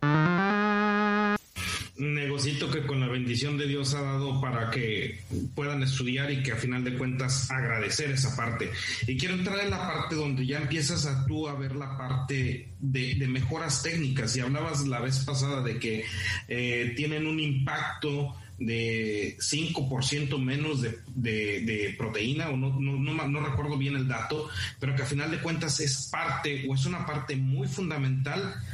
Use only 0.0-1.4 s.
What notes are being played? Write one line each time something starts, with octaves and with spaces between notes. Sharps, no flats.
D3
D#3
F3
G3
G#3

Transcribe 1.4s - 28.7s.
negocito que con la bendición de Dios ha dado para que puedan estudiar y que a final de cuentas agradecer esa parte. Y quiero entrar en la parte donde ya empiezas a tú a ver la parte de, mejoras técnicas. Y hablabas la vez pasada de que eh, tienen un impacto de 5% menos de, de, proteína, o no, no, no, no, recuerdo bien el dato, pero que a final de cuentas es parte o es una parte muy fundamental